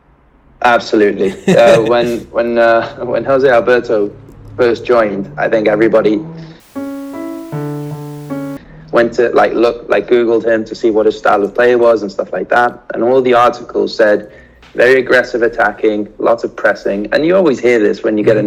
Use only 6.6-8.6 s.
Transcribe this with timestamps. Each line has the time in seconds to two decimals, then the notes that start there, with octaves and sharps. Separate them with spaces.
6.76 C#4
7.13 E4
7.52 D3
7.91 D3
8.30 C#4